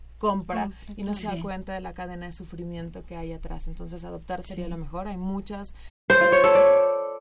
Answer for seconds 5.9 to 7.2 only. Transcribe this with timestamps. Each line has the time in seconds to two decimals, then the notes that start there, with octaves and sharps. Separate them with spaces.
6.10 C5
6.21 F4
6.32 C#5
6.44 A4
6.55 D5